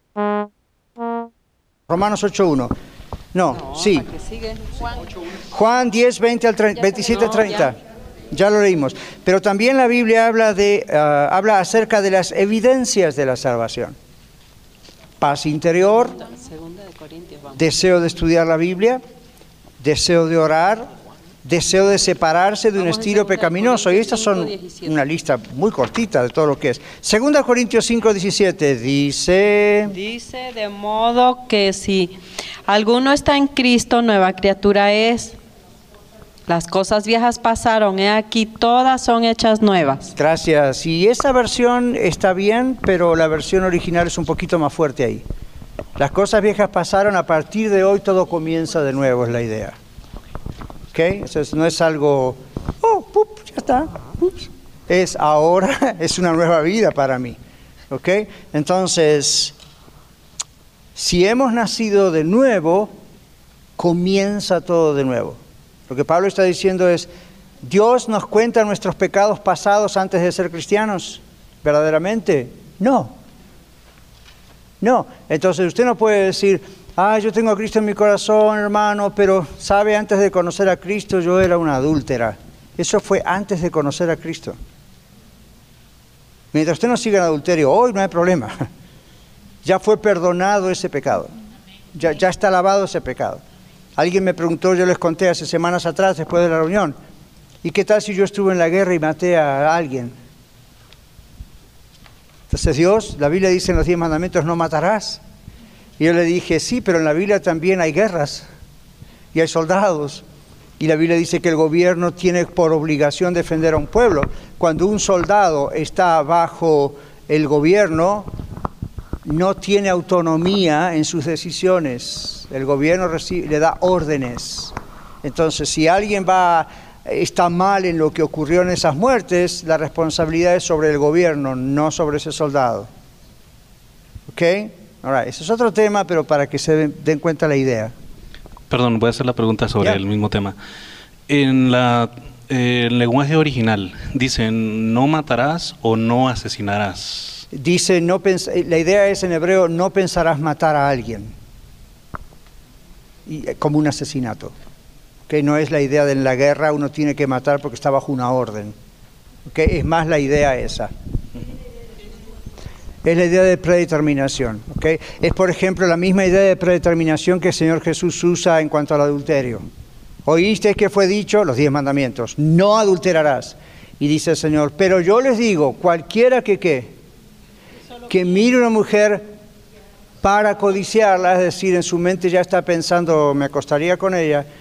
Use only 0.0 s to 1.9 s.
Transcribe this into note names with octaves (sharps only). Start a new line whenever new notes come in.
G#3
A#3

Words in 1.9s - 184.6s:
Romanos 8.1. No, sí. Juan. 10, 20 al 27 30. Ya. lo leímos. Pero también la Biblia habla, de, ah, habla acerca de las evidencias de la salvación paz interior, deseo de estudiar la Biblia, deseo de orar, deseo de separarse de un estilo pecaminoso. Y estas son una lista muy cortita de todo lo que es. Segunda Corintios 5, 17 dice... Dice de modo que si alguno está en Cristo, nueva criatura es. Las cosas viejas pasaron, he aquí, todas son hechas nuevas. Gracias. Y esa versión está bien, pero la versión original es un poquito más fuerte ahí. Las cosas viejas pasaron, a partir de hoy todo comienza de nuevo, es la idea. ¿Ok? Eso no es algo, oh, pup, ya está. Es ahora, es una nueva vida para mí. ¿Ok? Entonces, si hemos nacido de nuevo, comienza todo de nuevo. Lo que Pablo está diciendo es, ¿Dios nos cuenta nuestros pecados pasados antes de ser cristianos? ¿Verdaderamente? No. No. Entonces usted no puede decir, ah, yo tengo a Cristo en mi corazón, hermano, pero sabe, antes de conocer a Cristo yo era una adúltera. Eso fue antes de conocer a Cristo. Mientras usted no siga en adulterio, hoy no hay problema. Ya fue perdonado ese pecado. Ya, ya está lavado ese pecado. Alguien me preguntó, yo les conté hace semanas atrás, después de la reunión, ¿y qué tal si yo estuve en la guerra y maté a alguien? Entonces Dios, la Biblia dice en los diez mandamientos, no matarás. Y yo le dije, sí, pero en la Biblia también hay guerras y hay soldados. y la Biblia dice que el gobierno tiene por obligación defender a un pueblo. Cuando un soldado está bajo el gobierno, no tiene autonomía en sus decisiones. El gobierno le da órdenes. Entonces, si alguien va está mal en lo que ocurrió en esas muertes, la responsabilidad es sobre el gobierno, no sobre ese soldado. ¿Ok? Ahora, ese es otro tema, pero para que se den cuenta la idea. Perdón, voy a hacer la pregunta sobre el mismo tema. En la, eh, el lenguaje original dicen no matarás o no asesinarás. Dice, no la idea es en hebreo, no pensarás matar a alguien, y, eh, como un asesinato que no es la idea de en la guerra uno tiene que matar porque está bajo una orden. ¿okay? Es más la idea esa. Es la idea de predeterminación. ¿okay? Es, por ejemplo, la misma idea de predeterminación que el Señor Jesús usa en cuanto al adulterio. Oíste que fue dicho, los diez mandamientos, no adulterarás. Y dice el Señor, pero yo les digo, cualquiera que que mire una mujer para codiciarla, es decir, en su mente ya está pensando, me acostaría con ella,